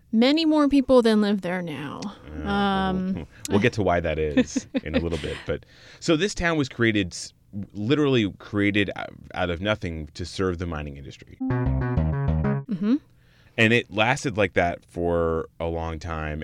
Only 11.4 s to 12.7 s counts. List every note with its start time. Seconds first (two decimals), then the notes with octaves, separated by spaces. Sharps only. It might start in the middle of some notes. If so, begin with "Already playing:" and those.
Already playing: C4
11.50 B2
11.65 C2
11.81 B2
11.97 D#2
12.12 C#3
12.27 D#2
12.44 C#3 G#3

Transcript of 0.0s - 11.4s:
many more people than live there now. Uh, um, we'll get to why that is in a little bit. But so this town was created, literally created out of nothing to serve the mining industry.